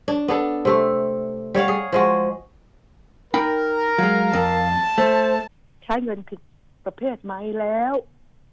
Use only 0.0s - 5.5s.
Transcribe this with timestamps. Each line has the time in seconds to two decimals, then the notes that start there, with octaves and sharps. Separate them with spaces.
0.08 D4
0.28 B3 D4 A4
0.65 C3 A3
1.54 G3 C#5 F5 F#5
1.68 G#4
1.92 F3 G#3 F#4
3.34 D#4 A#4 G5 B5
3.98 F#3 G#3 F5
4.33 F2 A5
4.98 A3 C5